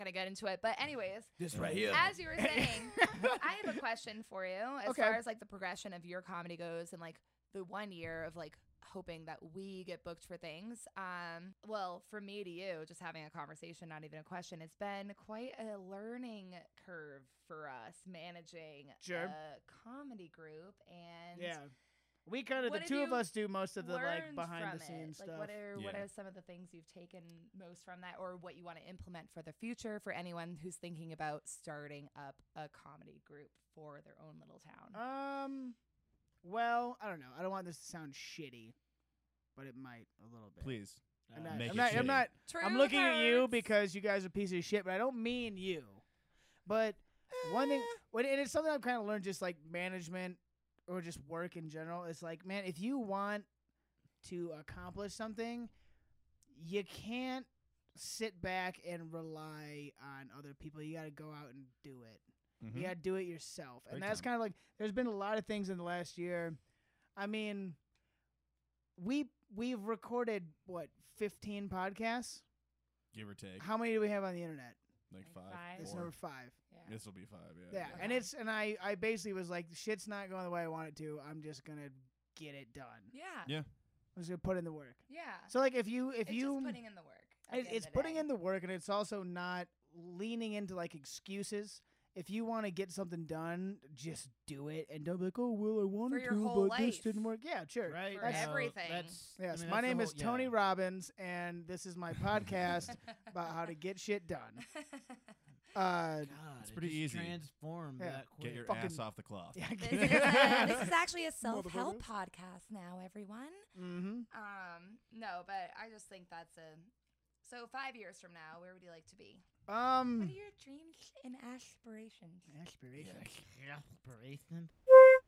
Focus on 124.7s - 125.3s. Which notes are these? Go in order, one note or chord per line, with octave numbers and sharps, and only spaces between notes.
C5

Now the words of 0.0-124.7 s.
gonna get into it, but anyways, This right here. as you were saying, I have a question for you as Okay. far as like the progression of your comedy goes, and like the one year of like hoping that we get booked for things. Um, well, from me to you, just having a conversation, not even a question, it's been quite a learning curve for us managing Sure. a comedy group and Yeah. We kind of, the two of us do most of the like behind the scenes it? stuff. Like, what are what are some of the things you've taken most from that, or what you want to implement for the future for anyone who's thinking about starting up a comedy group for their own little town? Um, well, I don't know. I don't want this to sound shitty, but it might a little bit. Please. I'm not. Make I'm it not, I'm not Truth I'm looking at you hurts. because you guys are pieces of shit, but I don't mean you. But one thing, eh. when and it's something I've kind of learned, just like management or just work in general. It's like, man, if you want to accomplish something, you can't sit back and rely on other people. You got to go out and do it. Mhm. You got to do it yourself. And Big that's kind of like there's been a lot of things in the last year. I mean, we we've recorded what 15 podcasts. Give or take. How many do we have on the internet? Like, Like five. five? It's number five. Yeah. This will be five. Yeah. Yeah, and it's and I I basically was like, shit's not going the way I want it to. I'm just gonna get it done. Yeah. Yeah. I'm just gonna put in the work. Yeah. So like if you if it's you just putting in the work. it- the it's putting day. in the work and it's also not leaning into like excuses. If you want to get something done, just do it and don't be like, oh well, I wanted your to, whole but this didn't work. Yeah, sure. Right. For That's- everything. That's, I Yes, mean, my name whole- is Tony yeah. Robbins, and this is my podcast about how to get shit done. Uh, God, It's pretty just easy. Transform Yeah. that quick. Get your Fucking- ass off the cloth. yeah. this, is, uh, this is actually a self-help podcast now, everyone. mm-hmm. Um, no, but I just think that's a. So five years from now, where would you like to be? What Um, are your dreams and aspirations? Aspirations. Aspiration.